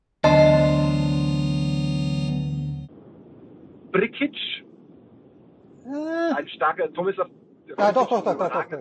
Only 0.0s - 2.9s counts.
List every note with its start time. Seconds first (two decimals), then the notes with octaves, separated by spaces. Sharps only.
0.24 D2 E3 F#3 B3 D4 C5 D#5 A5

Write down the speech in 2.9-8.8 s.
Brikic, Ah, ein starker Tomislav. ah doch, doch, doch, doch, doch.